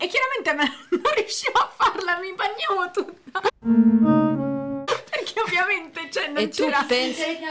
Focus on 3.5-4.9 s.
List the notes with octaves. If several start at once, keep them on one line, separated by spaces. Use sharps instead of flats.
A3 A#3
C#3 D#4
C#4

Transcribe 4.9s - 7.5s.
perché ovviamente cioè, non, E tu c'era, pensi-